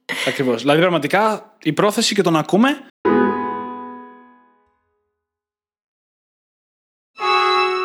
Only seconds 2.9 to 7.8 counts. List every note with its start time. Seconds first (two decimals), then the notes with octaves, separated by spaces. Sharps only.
3.05 G#3 B3
7.20 F#4 G#4 E6